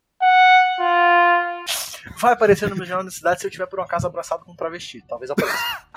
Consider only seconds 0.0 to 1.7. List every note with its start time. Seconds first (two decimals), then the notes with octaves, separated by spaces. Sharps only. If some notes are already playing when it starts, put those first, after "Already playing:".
0.22 F#5
0.80 F4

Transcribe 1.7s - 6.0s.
Vai aparecer no meu jornal da cidade se eu estiver por um caso abraçado com um travesti. Talvez apareça.